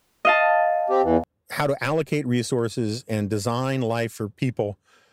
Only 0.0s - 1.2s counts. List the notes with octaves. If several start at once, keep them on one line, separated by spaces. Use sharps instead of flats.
D#5 F5 A5
C4 G4
E2 E3